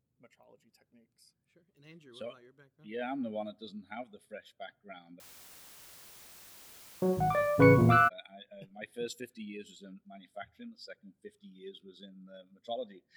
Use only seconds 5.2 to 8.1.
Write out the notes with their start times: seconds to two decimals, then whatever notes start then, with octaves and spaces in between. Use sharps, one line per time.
7.02 F#3
7.17 G#1 F#5
7.30 D5 D6
7.58 A1 C#3 B4 C#6 C#7
7.76 E2 A#2
7.89 F5 D6 E6 F#6